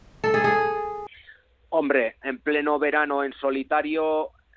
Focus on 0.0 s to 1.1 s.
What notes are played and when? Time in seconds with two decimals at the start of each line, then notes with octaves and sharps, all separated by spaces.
0.24 A4
0.34 G#4
0.44 G#4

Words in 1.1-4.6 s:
Hombre, en pleno verano en solitario